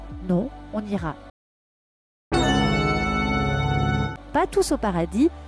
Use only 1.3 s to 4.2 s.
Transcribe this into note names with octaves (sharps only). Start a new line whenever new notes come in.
G#1 C#2 A4 F#5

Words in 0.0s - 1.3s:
Non, on n'ira